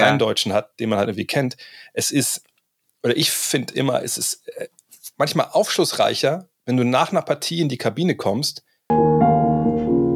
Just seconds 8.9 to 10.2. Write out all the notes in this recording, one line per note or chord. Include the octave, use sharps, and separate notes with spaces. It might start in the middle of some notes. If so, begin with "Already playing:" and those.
Already playing: D#2 G#5
D#3
D#2 F5
D#3
D#2
C#3 F3